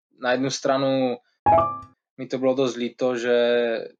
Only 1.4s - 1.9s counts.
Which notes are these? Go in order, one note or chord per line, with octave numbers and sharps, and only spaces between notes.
G#5
E5
D6